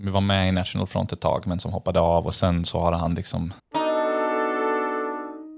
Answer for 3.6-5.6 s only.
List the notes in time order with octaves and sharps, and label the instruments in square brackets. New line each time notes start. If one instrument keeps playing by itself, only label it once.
[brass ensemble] B3 F#4 A4 [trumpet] D4 [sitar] D#4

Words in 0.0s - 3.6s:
ju var med i National Front ett tag, men som hoppade av och sen så har han liksom